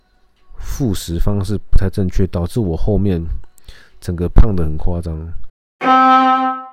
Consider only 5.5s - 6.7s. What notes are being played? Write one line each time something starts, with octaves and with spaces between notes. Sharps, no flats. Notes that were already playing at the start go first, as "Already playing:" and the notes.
C4